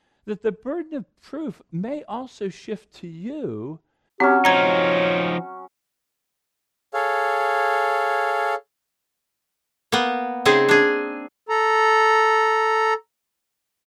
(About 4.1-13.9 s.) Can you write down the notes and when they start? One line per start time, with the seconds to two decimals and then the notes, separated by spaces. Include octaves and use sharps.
4.20 F#3 C4 C#4 G4
4.45 F3 D#4 C#5 A#5 G#6
6.94 G#4 A4 C#5 F5
9.92 A#3 B3
10.45 C#3 C4 D#4 G#4
10.69 D4 G#4
11.49 A4 A#5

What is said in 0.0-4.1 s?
that the burden of proof may also shift to you